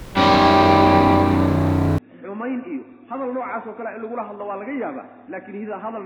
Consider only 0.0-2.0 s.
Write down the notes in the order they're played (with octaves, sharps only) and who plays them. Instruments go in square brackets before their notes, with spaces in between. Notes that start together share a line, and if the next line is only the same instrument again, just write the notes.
[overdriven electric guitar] F#2 D#3 [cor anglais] G3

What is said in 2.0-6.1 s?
xumayn iyo hadal noocaas oo kale in lagula hadlo waa laga yaaba laakiin hida hadal